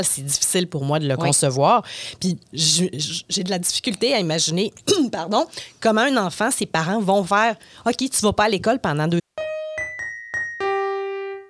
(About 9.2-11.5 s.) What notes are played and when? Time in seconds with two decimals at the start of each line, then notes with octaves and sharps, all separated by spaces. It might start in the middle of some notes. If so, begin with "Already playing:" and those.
9.38 D#5
9.78 B6
9.99 A#6
10.34 A#6
10.60 G4